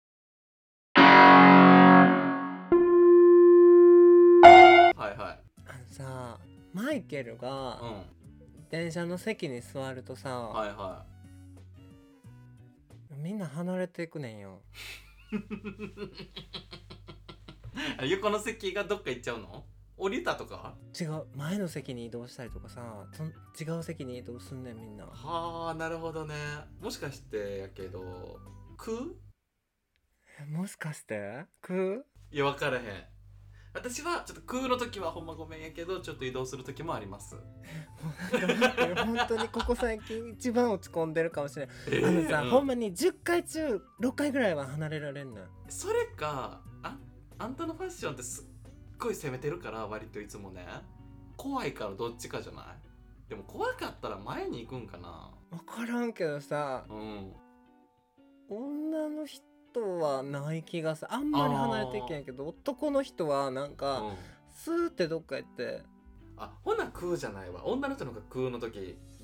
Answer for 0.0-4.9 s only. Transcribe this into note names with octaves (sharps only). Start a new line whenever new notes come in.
C#3 F#3
F4
F5 F#5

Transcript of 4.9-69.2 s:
はいはい。あのさマイケルうがん。電車の席に座るとさ、はいはみんな離れていくねんよ。い横の席がどっか行っちゃうの？降りたとか？違う。前の席に移動したりとかさ。違う席に移動すんねんみんな。はあなるほどね。もしかしてやけど空？えもしかして？空？いや分からへん。私はちょっと空の時はほんまごめんやけどちょっと移動する時もあります。本当にここ最近一番落ち込んでるかもしれないえあのさ、うんほんまに10回中6回ぐらいは離れられんのよそれかあ あんたのファッションってすっごい攻めてるから割といつもね。怖いからどっちかじゃない？でも怖かったら前に行くんかな。分からんけどさうん。女の人はない気がする。あんまり離れていけんけど男の人はなんか、うん。スーってどっか行って。あほな空じゃないわ。女の人の方が空の時